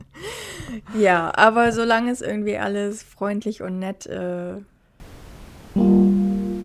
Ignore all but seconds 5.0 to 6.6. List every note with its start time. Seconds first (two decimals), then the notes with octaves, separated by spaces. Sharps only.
5.76 G3 A#3 F4